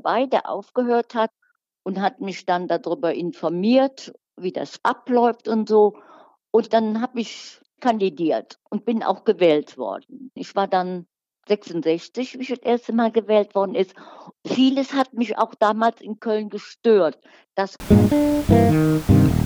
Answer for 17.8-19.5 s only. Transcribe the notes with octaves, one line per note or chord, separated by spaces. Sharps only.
G2 A#2 G#3
D4
G2 E3 A#3
D#3
G2 C3 D#3
D#1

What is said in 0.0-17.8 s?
bei, der aufgehört hat und hat mich dann darüber informiert, wie das abläuft und so. Und dann habe ich kandidiert und bin auch gewählt worden. Ich war dann 66, wie ich das erste Mal gewählt worden ist. Vieles hat mich auch damals in Köln gestört. Das